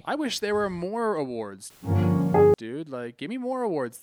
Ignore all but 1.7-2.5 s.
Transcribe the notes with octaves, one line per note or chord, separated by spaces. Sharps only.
G2 D3 F3 A#3 C#4
G#4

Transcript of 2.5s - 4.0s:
dude. Like, give me more awards.